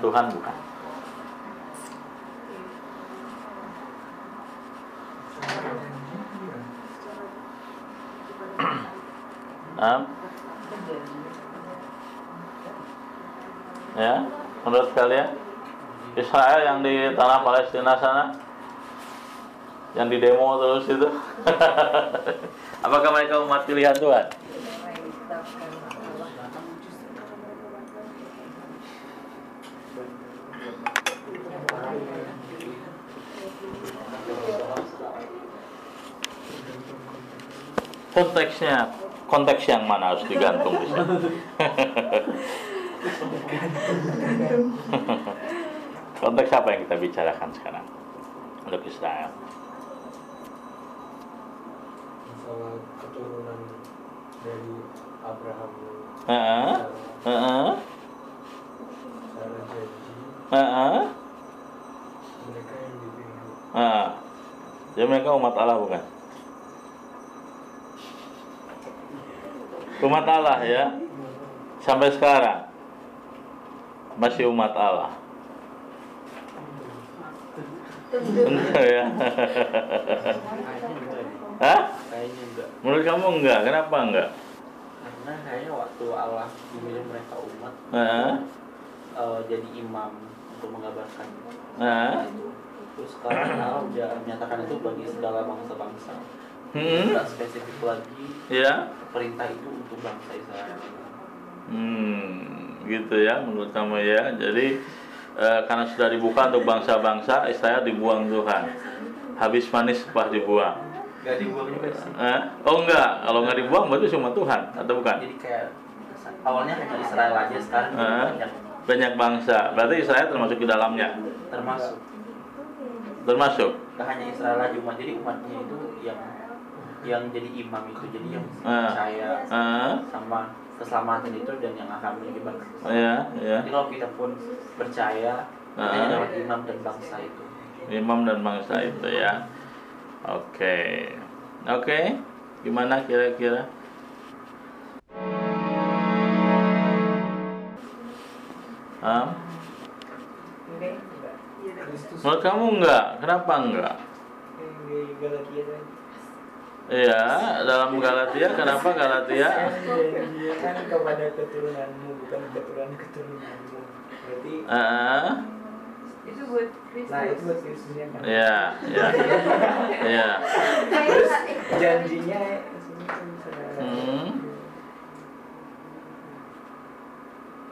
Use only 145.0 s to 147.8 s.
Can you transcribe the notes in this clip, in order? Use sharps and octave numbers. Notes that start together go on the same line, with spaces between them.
E3 F#3 A3 C#4 D#4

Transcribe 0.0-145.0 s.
Tuhan bukan? Nah, ya menurut kalian Israel yang di tanah Palestina sana yang di demo terus itu. Apakah mereka umat pilihan Tuhan? Konteksnya konteks yang mana harus digantung di sini Konteks apa yang kita bicarakan sekarang untuk Israel? Masalah keturunan dari Abraham. Heeh. Heeh. Secara janji Heeh. mereka yang dipilih. Nah, jadi mereka umat Allah bukan? Umat Allah ya. Sampai sekarang masih umat Allah. Benar ya. Hah? Kayaknya enggak. Menurut kamu enggak? Kenapa enggak? Karena kayaknya waktu Allah memilih mereka umat Hah? eh, jadi imam untuk mengabarkan itu. Terus sekarang Allah udah menyatakan itu bagi segala bangsa-bangsa. Hmm? Tidak spesifik lagi Ya? perintah itu untuk bangsa Israel. Hmm, gitu ya menurut kamu ya. Jadi eh, karena sudah dibuka untuk bangsa-bangsa, Israel dibuang Tuhan. Habis manis pas dibuang. Gak dibuang juga sih. Eh? Oh enggak, kalau nggak dibuang berarti cuma Tuhan atau bukan? Jadi kayak awalnya hanya Israel aja sekarang Eh? banyak Banyak bangsa. Berarti Israel termasuk di dalamnya. termasuk Termasuk. gak hanya Israel aja umat jadi umatnya itu yang yang jadi imam itu jadi yang percaya Eh? sama keselamatan itu dan yang akan menyebar Ya, ya. jadi kalau kita pun percaya kita imam dan bangsa itu Imam dan bangsa itu ya. Oke. Oke. Gimana kira-kira?